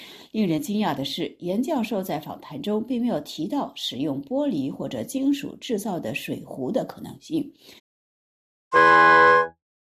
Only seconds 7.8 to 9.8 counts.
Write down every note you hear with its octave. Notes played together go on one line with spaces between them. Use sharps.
E2 E3 B4 G#5 C6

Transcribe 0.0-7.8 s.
令人惊讶的是，严教授在访谈中并没有提到使用玻璃或者金属制造的水壶的可能性。